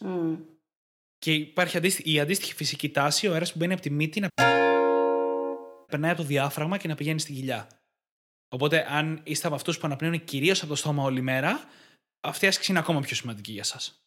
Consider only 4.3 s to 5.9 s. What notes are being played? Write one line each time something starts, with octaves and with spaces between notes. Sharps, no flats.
C#4 F4 A#4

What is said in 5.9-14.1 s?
περνάει από το διάφραγμα και να πηγαίνει στην κοιλιά. Οπότε, αν είστε από αυτούς που αναπνέουν κυρίως από το στόμα όλη μέρα, αυτή η άσκηση είναι ακόμα πιο σημαντική για εσά.